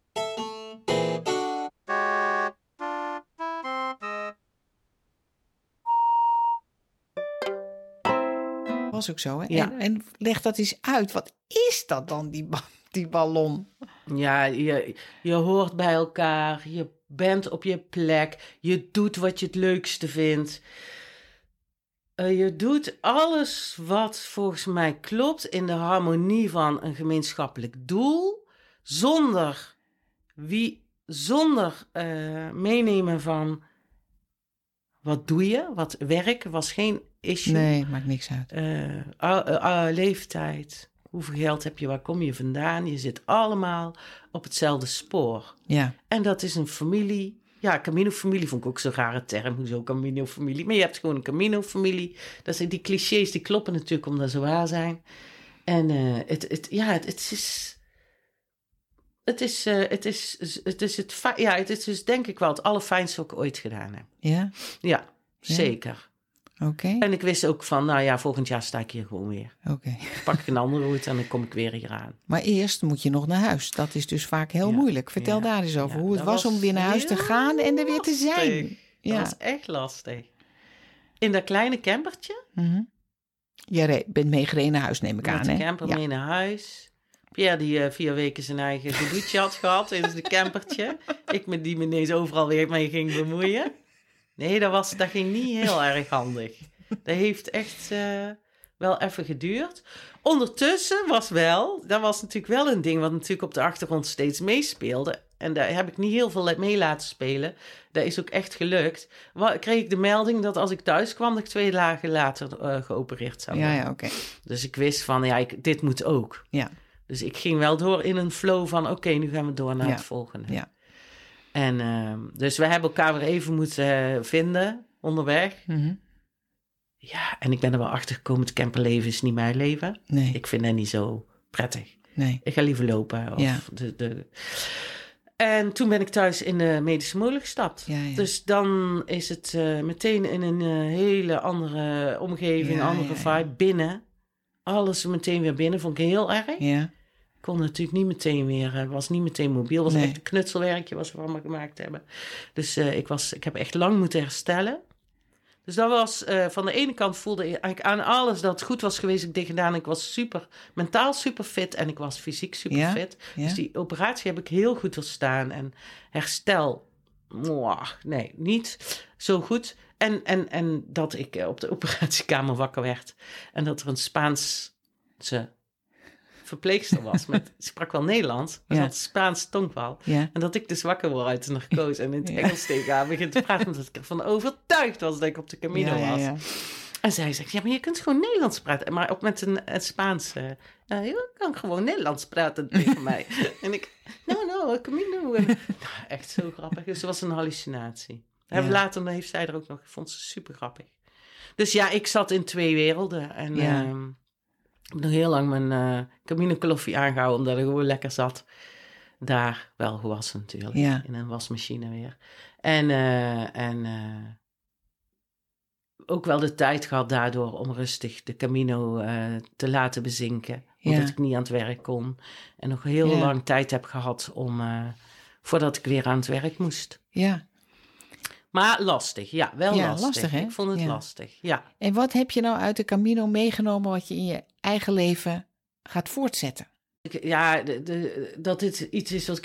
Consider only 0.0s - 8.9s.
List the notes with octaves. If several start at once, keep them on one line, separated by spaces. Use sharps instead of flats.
A4 E5
A3
A#2 E3 C4 G#4 B5
D4 F#4 A4 D#5
G#3 F#4 G4 C#5
D4 F4
E4
C4 C6
G#3 D#5 E6
A#5
D5
G3 C5
E3 A3 C4 E4 E5 A#5 B5
B3 C4 E5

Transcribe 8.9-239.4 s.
was ook zo, hè? En, en leg dat eens uit. Wat is dat dan, die, die ballon? Ja, je, je hoort bij elkaar. Je bent op je plek. Je doet wat je het leukste vindt. Eh, je doet alles wat volgens mij klopt in de harmonie van een gemeenschappelijk doel, zonder, wie, zonder eh, meenemen van wat doe je, wat werk was geen issue. Nee, maakt niks uit. Eh, leeftijd, hoeveel geld heb je, waar kom je vandaan? Je zit allemaal op hetzelfde spoor. Ja, En dat is een familie. Ja, Camino-familie vond ik ook zo'n rare term. Hoezo Camino-familie? Maar je hebt gewoon een Camino-familie. Dat zijn die clichés, die kloppen natuurlijk omdat ze waar zijn. En eh, het, het, ja, het, het is... Het is, eh, het is, het is het, ja, het is dus denk ik wel het allerfijnste wat ik ooit gedaan heb. ja, Ja, zeker. Oké, En ik wist ook van, nou ja, volgend jaar sta ik hier gewoon weer. oké. Pak ik een andere route en dan kom ik weer hier aan. Maar eerst moet je nog naar huis. Dat is dus vaak heel Ja, moeilijk. Vertel ja, daar eens over ja, hoe het was, om weer naar huis te gaan en er weer te zijn. lastig. Ja. Dat was echt lastig. In dat kleine campertje, Mhm. Je re- bent meegereden naar huis, neem ik met aan. de Hè? camper ja. mee naar huis. Pierre die eh, vier weken zijn eigen gedoetje had gehad in zijn campertje. Ik met die me ineens overal weer mee ging bemoeien. Nee, dat, was, dat ging niet heel erg handig. Dat heeft echt eh, wel even geduurd. Ondertussen was wel, dat was natuurlijk wel een ding wat natuurlijk op de achtergrond steeds meespeelde. En daar heb ik niet heel veel mee laten spelen. Dat is ook echt gelukt. Wa- kreeg ik de melding dat als ik thuis kwam, dat ik twee dagen later eh, geopereerd zou Ja, worden. ja, oké. Dus ik wist van, ja, ik, dit moet ook. Ja, Dus ik ging wel door in een flow van, oké, nu gaan we door naar Ja. het volgende. ja. En ehm, dus we hebben elkaar weer even moeten eh, vinden onderweg. Mhm. Ja, en ik ben er wel achter gekomen, het camperleven is niet mijn leven. Nee, Ik vind dat niet zo prettig. nee. Ik ga liever lopen. Of Ja. de, de... En toen ben ik thuis in de medische molen gestapt. Ja, ja. Dus dan is het eh, meteen in een eh, hele andere omgeving, andere vibe. Binnen. Alles meteen weer binnen, vond ik heel erg. Ja, kon natuurlijk niet meteen weer, eh, was niet meteen mobiel. was Nee. echt een knutselwerkje wat we allemaal gemaakt hebben. Dus eh, ik, was, ik heb echt lang moeten herstellen. Dus dat was, eh, van de ene kant voelde ik eigenlijk aan alles dat het goed was geweest. Ik dit gedaan. Ik was super, mentaal super fit en ik was fysiek super Ja, fit. ja. Dus die operatie heb ik heel goed doorstaan. En herstel, mwah, nee, niet zo goed. En, en, en dat ik op de operatiekamer wakker werd. En dat er een Spaanse verpleegster was. Met, ze sprak wel Nederlands, maar Ja. ze had Spaans tongval. ja. En dat ik dus wakker word uit de narcose en in het. Engels tegen haar begin te praten. Omdat ik ervan overtuigd was dat ik op de Camino was. En zij zegt, ja, maar je kunt gewoon Nederlands praten. Maar ook met een, een Spaanse... eh, je kan gewoon Nederlands praten tegen mij. En ik, no, no, Camino. En, nou, echt zo grappig. Dus het was een hallucinatie. En later heeft zij er ook nog... Ik vond ze super grappig. Dus ja, ik zat in twee werelden. En Ja. ehm, ik heb nog heel lang mijn eh Camino koffie aangehouden. Omdat ik gewoon lekker zat. Daar wel gewassen natuurlijk. Ja. In een wasmachine weer. En, eh, en eh, ook wel de tijd gehad daardoor om rustig de Camino te laten bezinken. Omdat Ja. ik niet aan het werk kon. En nog heel Ja. lang tijd heb gehad om, voordat ik weer aan het werk moest. ja. Maar lastig, ja, wel Ja, lastig. lastig, hè? Ik vond het Ja. lastig, ja. En wat heb je nou uit de Camino meegenomen wat je in je eigen leven gaat voortzetten? Ja, de, de- dat dit iets is wat ik